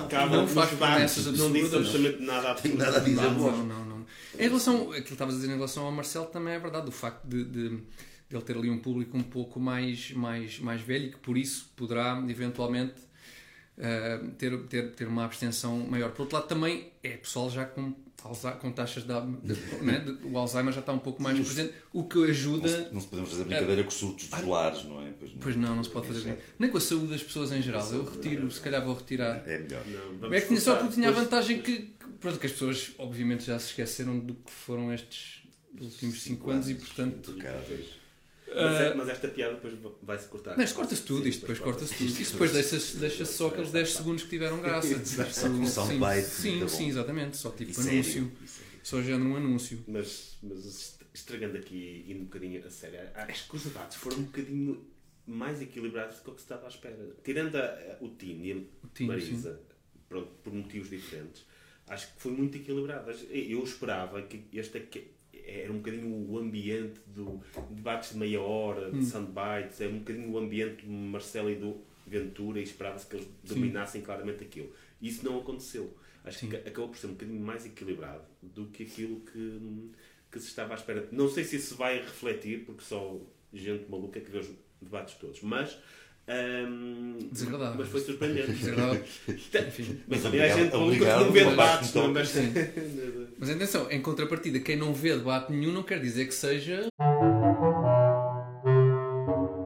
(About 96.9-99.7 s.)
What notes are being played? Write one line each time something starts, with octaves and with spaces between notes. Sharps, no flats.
D3
A2
G2
E3
B2
C3
F#2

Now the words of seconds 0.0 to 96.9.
impecável. Não faz promessas Não disse absolutamente nada. Tenho nada a dizer. Não, Não, não, não. Em relação. Aquilo que estavas a dizer em relação ao Marcelo também é verdade. O facto de, de, de ele ter ali um público um pouco mais, mais, mais velho e que por isso poderá eventualmente ah, ter, ter, ter uma abstenção maior. Por outro lado, também é pessoal já com, com taxas de, de- né, de- O Alzheimer já está um pouco mais presente, o que Não ajuda. se, não se podemos fazer brincadeira com os surtos dos lares, não é? Pois não, não se pode fazer. Nem com a saúde das pessoas em geral. Eu retiro, se calhar vou retirar. É melhor. Não, É que só porque tinha a vantagem que, que, pronto, que as pessoas obviamente já se esqueceram do que foram estes últimos 5 anos e portanto. Mas, é- mas esta piada depois vai-se cortar. Mas corta-se tudo, Sim, isto depois corta-se tudo. Isso depois deixa-se deixa só aqueles 10 segundos que tiveram graça. Só com soundbite, Sim, sim, bom. exatamente. Só tipo sério. anúncio. Só género um anúncio. Mas, mas est- estragando aqui indo um bocadinho a sério, acho que os debates foram um bocadinho mais equilibrados do que o que se estava à espera. Tirando a- o Tino e a Marisa, pronto, por motivos diferentes, acho que foi muito equilibrado. Eu esperava que este era um bocadinho o ambiente do debates de meia hora, de Hum. soundbites, é um bocadinho o ambiente do Marcelo e do Ventura e esperava-se que eles dominassem claramente aquilo. Isso não aconteceu. Acho Sim. que acabou por ser um bocadinho mais equilibrado do que aquilo que, que se estava à espera. Não sei se isso vai refletir, porque só gente maluca que vê os debates todos, mas. Hum, Desagradável. Mas foi surpreendente. Desagradável. Enfim. Mas há gente maluca que obrigado, não vê mas debates, não mas. Mas atenção, em contrapartida, quem não vê debate nenhum não quer dizer que seja.